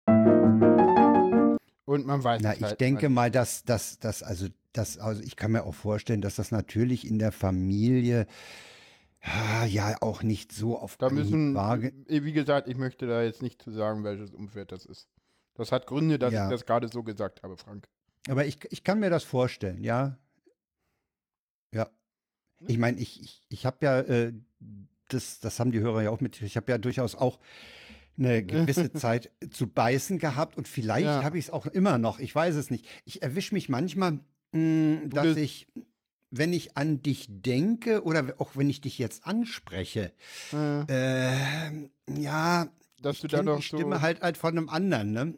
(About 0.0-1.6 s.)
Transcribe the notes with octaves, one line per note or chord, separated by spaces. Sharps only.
A2 E5
F3 A#3 D#4
A2
F3 A#3 D#4
F#3 G#5
A5
A#3 D4 G#5
A5
F#3 G#5
A#3 D4